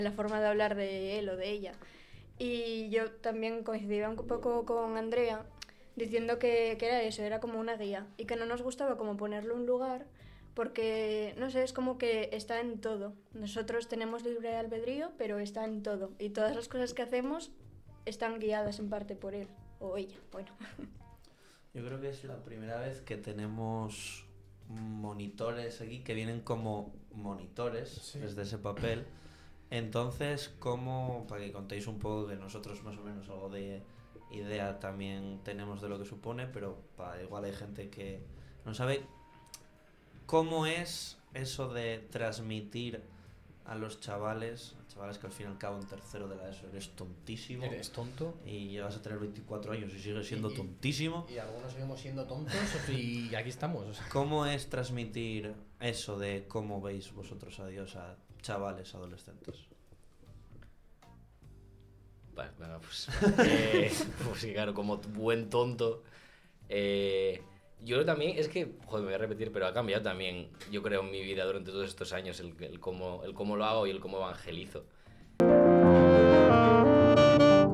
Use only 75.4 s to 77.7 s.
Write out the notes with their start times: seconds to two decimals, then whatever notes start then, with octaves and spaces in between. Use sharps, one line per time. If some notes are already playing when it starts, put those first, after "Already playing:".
Already playing: F3 A#3 C4
75.49 D4
75.66 F3
75.83 F2
75.99 D#3
76.16 A3
76.32 D#4
76.49 A#2 A#3
76.66 A3
76.83 C4 D4
76.99 A#2
77.16 D2 D4
77.34 D3
77.39 D4
77.50 G3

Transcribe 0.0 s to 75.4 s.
la forma de hablar de él o de ella. Y yo también coincidía un poco con Andrea diciendo que, que era eso, era como una guía y que no nos gustaba como ponerle un lugar porque, no sé, es como que está en todo. Nosotros tenemos libre albedrío, pero está en todo. Y todas las cosas que hacemos están guiadas en parte por él o ella. Bueno, Yo creo que es la primera vez que tenemos monitores aquí que vienen como monitores Sí. desde ese papel. Entonces, ¿cómo, para que contéis un poco que nosotros más o menos algo de idea también tenemos de lo que supone, pero para igual hay gente que no sabe ¿cómo es eso de transmitir a los chavales, chavales que al fin y al cabo en tercero de la ESO eres tontísimo Eres tonto. y llevas a tener 24 años y sigues siendo Y- tontísimo? Y algunos seguimos siendo tontos y aquí estamos. o sea. ¿Cómo es transmitir eso de cómo veis vosotros a Dios a chavales adolescentes? Vale, venga, pues, eh, pues sí, claro, como buen tonto. eh, yo también, es que, joder, me voy a repetir, pero ha cambiado también, yo creo, en mi vida durante todos estos años, el, el, cómo, el cómo lo hago y el cómo evangelizo.